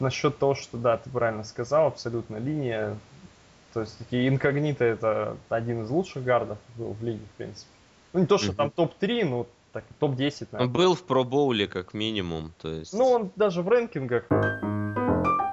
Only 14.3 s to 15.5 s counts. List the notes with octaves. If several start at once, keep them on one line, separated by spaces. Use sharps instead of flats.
G#1
G6
G#2
B3
F1
D6
G5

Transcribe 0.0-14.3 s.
насчет того, что да, ты правильно сказал, абсолютно линия. То есть такие инкогниты это один из лучших гардов был в лиге, в принципе. Ну, не то, что там топ-3, но так, топ-10, наверное. Он был в пробоуле, как минимум, то есть... Ну, он даже в рэнкингах